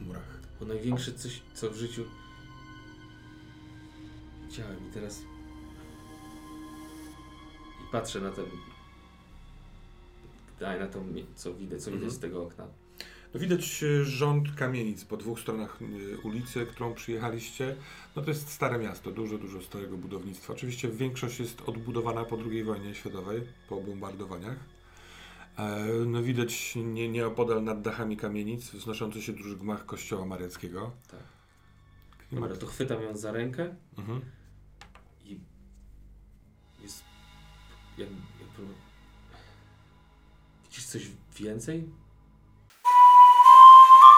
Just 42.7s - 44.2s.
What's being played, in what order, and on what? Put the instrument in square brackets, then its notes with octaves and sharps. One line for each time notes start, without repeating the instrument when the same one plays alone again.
[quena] B5
C6
D6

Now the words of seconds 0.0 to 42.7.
chmurach. Bo największe coś, co w życiu widziałem i teraz i patrzę na ten daj na to, co widzę, co widać Mhm. z tego okna. No widać e, rząd kamienic po dwóch stronach e, ulicy, którą przyjechaliście. No to jest stare miasto, dużo, dużo starego budownictwa. Oczywiście większość jest odbudowana po II wojnie światowej, po bombardowaniach. E, No widać nie, nieopodal nad dachami kamienic wznoszący się duży gmach kościoła mariackiego. Tak. Dobra, to chwytam ją za rękę Mhm. Jak, jakby widzisz coś więcej?